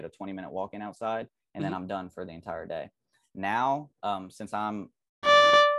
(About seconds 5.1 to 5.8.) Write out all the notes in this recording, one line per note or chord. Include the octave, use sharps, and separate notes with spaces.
D5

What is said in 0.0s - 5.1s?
a 20 minute walk in outside, and then Mhm. I'm done for the entire day. Now, um, since I'm